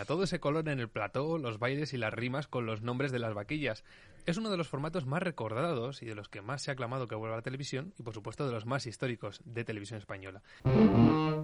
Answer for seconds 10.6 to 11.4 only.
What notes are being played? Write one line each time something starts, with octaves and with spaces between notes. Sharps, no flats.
C3
A3
G2
A#2
D#3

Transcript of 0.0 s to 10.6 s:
Todo ese color en el plató, los bailes y las rimas con los nombres de las vaquillas. Es uno de los formatos más recordados y de los que más se ha aclamado que vuelva a la televisión y por supuesto de los más históricos de televisión española,